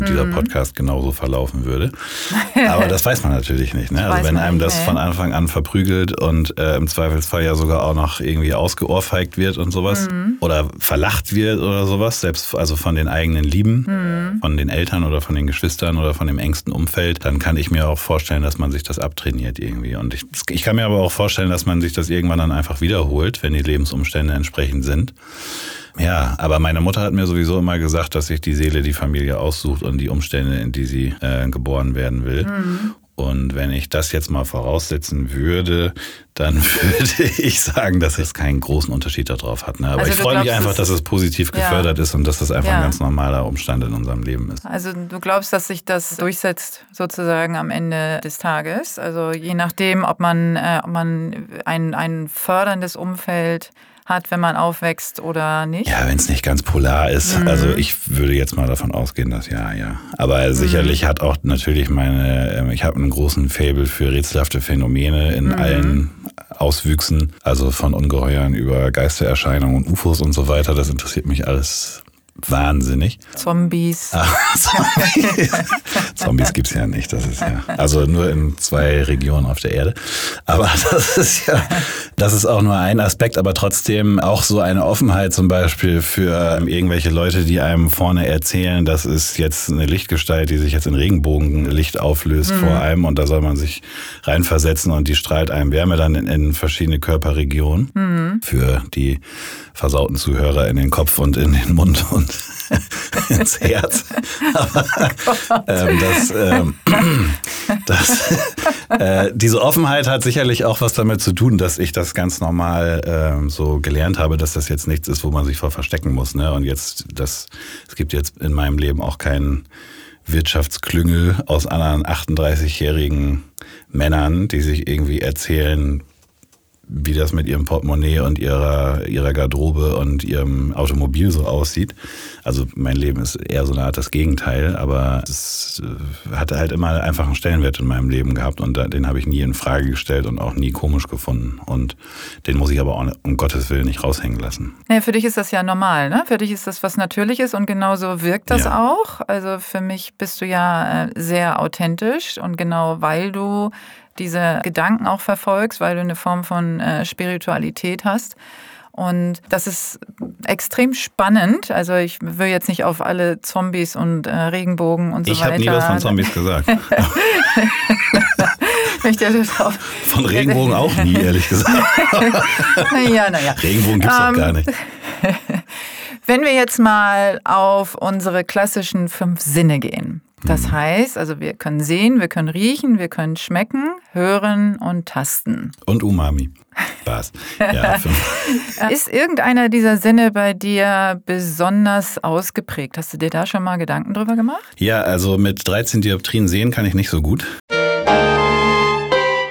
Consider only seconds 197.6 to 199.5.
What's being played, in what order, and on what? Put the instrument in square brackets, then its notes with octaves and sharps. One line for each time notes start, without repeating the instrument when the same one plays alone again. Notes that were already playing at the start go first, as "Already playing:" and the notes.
[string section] E3 D5 [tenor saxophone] A#4
[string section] D2 A5 [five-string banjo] G#3 A#3 D#4 [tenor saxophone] G#4 [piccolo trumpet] G5
[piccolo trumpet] C6
[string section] G4 [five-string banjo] C5 [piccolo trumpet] B5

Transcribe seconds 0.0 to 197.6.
dieser Podcast genauso verlaufen würde. Aber das weiß man natürlich nicht. Ne? Also wenn einem das von Anfang an verprügelt und äh, im Zweifelsfall ja sogar auch noch irgendwie ausgeohrfeigt wird und sowas mhm. oder verlacht wird oder sowas, selbst also von den eigenen Lieben, mhm. von den Eltern oder von den Geschwistern oder von dem engsten Umfeld, dann kann ich mir auch vorstellen, dass man sich das abtrainiert irgendwie. Und ich, ich kann mir aber auch vorstellen, dass man sich das irgendwann dann einfach wiederholt, wenn die Lebensumstände entsprechend sind. Ja, aber meine Mutter hat mir sowieso immer gesagt, dass sich die Seele die Familie aussucht und die Umstände, in die sie äh, geboren werden will. Mhm. Und wenn ich das jetzt mal voraussetzen würde, dann würde ich sagen, dass es keinen großen Unterschied darauf hat. Ne? Aber also ich freue mich einfach, dass es positiv gefördert ja. ist und dass das einfach ja. ein ganz normaler Umstand in unserem Leben ist. Also du glaubst, dass sich das durchsetzt sozusagen am Ende des Tages? Also je nachdem, ob man, äh, ob man ein, ein förderndes Umfeld hat, wenn man aufwächst oder nicht? Ja, wenn es nicht ganz polar ist. Mhm. Also ich würde jetzt mal davon ausgehen, dass ja, ja. Aber mhm. sicherlich hat auch natürlich meine, ähm, ich habe einen großen Fable für rätselhafte Phänomene in mhm. allen Auswüchsen, also von Ungeheuern über Geistererscheinungen und UFOs und so weiter. Das interessiert mich alles wahnsinnig. Zombies. Ah, Zombies. Zombies gibt's ja nicht. Das ist ja, also nur in zwei Regionen auf der Erde. Aber das ist ja, das ist auch nur ein Aspekt, aber trotzdem auch so eine Offenheit zum Beispiel für ähm, irgendwelche Leute, die einem vorne erzählen, das ist jetzt eine Lichtgestalt, die sich jetzt in Regenbogenlicht auflöst mhm. vor einem und da soll man sich reinversetzen und die strahlt einem Wärme dann in, in verschiedene Körperregionen. Mhm. Für die versauten Zuhörer in den Kopf und in den Mund und ins Herz. Aber ähm, das, ähm, das, äh, diese Offenheit hat sicherlich auch was damit zu tun, dass ich das ganz normal ähm, so gelernt habe, dass das jetzt nichts ist, wo man sich vor verstecken muss. Ne? Und jetzt, das, es gibt jetzt in meinem Leben auch keinen Wirtschaftsklüngel aus anderen 38-jährigen Männern, die sich irgendwie erzählen, wie das mit ihrem Portemonnaie und ihrer, ihrer Garderobe und ihrem Automobil so aussieht. Also mein Leben ist eher so eine Art das Gegenteil, aber es äh, hatte halt immer einfach einen Stellenwert in meinem Leben gehabt und den habe ich nie in Frage gestellt und auch nie komisch gefunden. Und den muss ich aber auch um Gottes Willen nicht raushängen lassen. Ja, für dich ist das ja normal, ne? Für dich ist das was Natürliches und genauso wirkt das ja. auch. Also für mich bist du ja äh, sehr authentisch und genau weil du diese Gedanken auch verfolgst, weil du eine Form von äh, Spiritualität hast. Und das ist extrem spannend. Also ich will jetzt nicht auf alle Zombies und äh, Regenbogen und so ich weiter. Ich habe nie was von Zombies gesagt. von Regenbogen auch nie, ehrlich gesagt. naja, naja. Regenbogen gibt es ähm, doch gar nicht. Wenn wir jetzt mal auf unsere klassischen fünf Sinne gehen. Das mhm. heißt, also wir können sehen, wir können riechen, wir können schmecken, hören und tasten. Und Umami. Spaß. Ja, ist irgendeiner dieser Sinne bei dir besonders ausgeprägt? Hast du dir da schon mal Gedanken drüber gemacht? Ja, also mit 13 Dioptrien sehen kann ich nicht so gut.